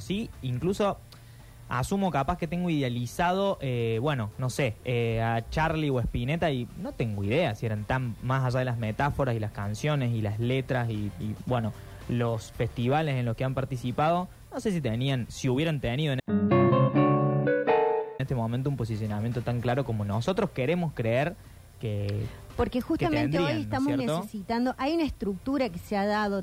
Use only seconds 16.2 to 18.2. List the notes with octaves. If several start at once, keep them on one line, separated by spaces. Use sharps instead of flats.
G2 G#3
G2 C3 F4 C#5
C#2 C3 C5 C#5
C#2 D3 D4 F#4 C#5
B4 C#5
A4 A#4 D#5 F#5 G#5 A5